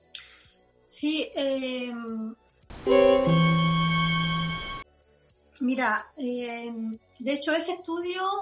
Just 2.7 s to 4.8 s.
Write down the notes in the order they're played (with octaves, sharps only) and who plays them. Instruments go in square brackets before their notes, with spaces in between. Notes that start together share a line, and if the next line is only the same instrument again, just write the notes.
[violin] C4 C#5 [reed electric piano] G4 B4
[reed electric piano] E3 [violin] C#6 G6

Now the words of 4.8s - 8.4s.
mira, de hecho ese estudio